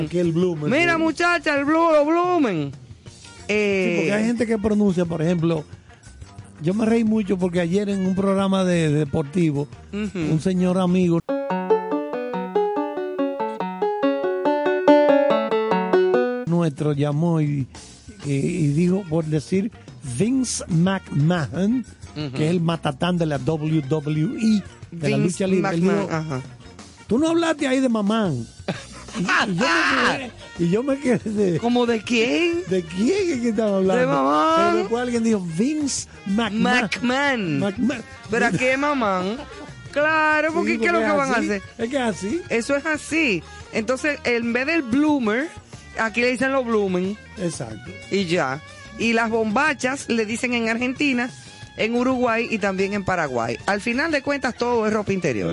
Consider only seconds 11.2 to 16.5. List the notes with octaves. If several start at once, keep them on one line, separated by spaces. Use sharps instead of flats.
C#4
F#3
A4
D4
B3
F#3
G#4
D4
F#4
C#4
A3
F#3
G#4
C#4
F#4
D4
F#4
D4
C#4
A3
A3
F#3
F#4
B3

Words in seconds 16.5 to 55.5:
nuestro llamó y, y- y dijo, por decir, Vince McMahon, que es el matatán de la WWE, de la lucha libre. Dijo, ajá. Tú no hablaste ahí de mamán. Y, y yo me quedé, y yo me quedé de, ¿Cómo de quién? ¿de quién es que estaba hablando? De mamán. Pero después alguien dijo Vince McMahon. McMahon. McMahon. ¿Pero a qué, mamá? Claro, porque Sí, ¿qué es lo que van a hacer? Es que es así. Eso es así. Entonces, en vez del bloomer, aquí le dicen los bloomen Exacto. y ya. Y las bombachas le dicen en Argentina, en Uruguay y también en Paraguay. Al final de cuentas, todo es ropa Es interior.